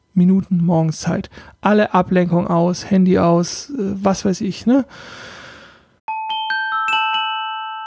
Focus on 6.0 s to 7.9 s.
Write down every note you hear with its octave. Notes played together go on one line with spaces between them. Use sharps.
A5
A5 G7
G6
E6
E7
A5 F#7
A5 F#7